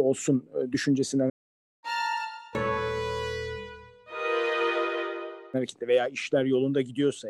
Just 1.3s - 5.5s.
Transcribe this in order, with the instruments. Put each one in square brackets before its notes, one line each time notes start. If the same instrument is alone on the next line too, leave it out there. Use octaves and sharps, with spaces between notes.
[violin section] A5 F6 [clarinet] A#5
[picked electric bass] D#1 A#2 G3 [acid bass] A4 [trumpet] B4 [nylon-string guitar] C#5
[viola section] F4 G4 A#4 B4 D#5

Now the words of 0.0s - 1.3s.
olsun e, düşüncesinden